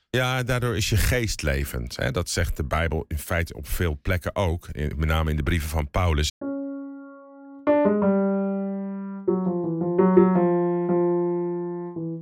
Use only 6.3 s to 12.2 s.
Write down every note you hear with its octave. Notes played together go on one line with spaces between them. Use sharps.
C#4
D4
G#3
G3
F#3
F3
E3
F3
F#3
F#3
F3
F3
E3